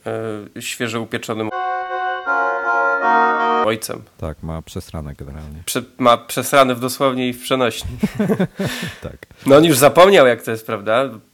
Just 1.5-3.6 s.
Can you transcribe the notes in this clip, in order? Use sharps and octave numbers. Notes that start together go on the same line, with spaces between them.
F#4 C5 F#5
F#4 C5 F#5
C#4 F4 A#4
C#4 F4 A#4
A#3 D#4 F#4 A#4 D#5
A#3 D#4 F#4 A#4 D#5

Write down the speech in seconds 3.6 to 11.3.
ojcem. Tak, ma przesrane generalnie. Prze- ma przesrane w dosłownie i w przenośni. Tak. No on już zapomniał, jak to jest, prawda?